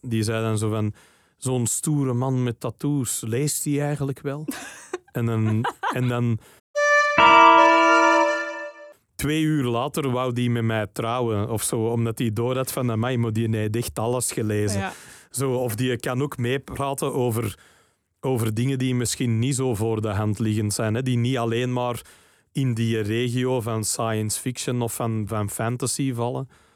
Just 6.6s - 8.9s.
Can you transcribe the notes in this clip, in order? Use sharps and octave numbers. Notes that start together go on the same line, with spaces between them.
D5
E4 A#4 D6
D5